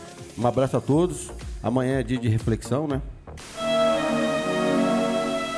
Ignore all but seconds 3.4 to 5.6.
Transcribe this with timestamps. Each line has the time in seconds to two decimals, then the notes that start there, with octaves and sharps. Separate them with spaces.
3.58 D#3 A#3 C#4 E5
4.00 D#5
4.43 D#3 F#3 A#3 C#4
4.85 E5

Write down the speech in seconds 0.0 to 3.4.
Um abraço a todos. Amanhã é dia de reflexão, né?